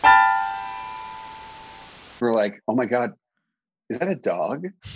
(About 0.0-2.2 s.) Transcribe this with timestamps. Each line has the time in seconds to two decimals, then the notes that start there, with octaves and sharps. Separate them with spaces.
0.04 G5 A5 B5 F6 A6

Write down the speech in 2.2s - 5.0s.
were like, "Oh my god, is that a dog?"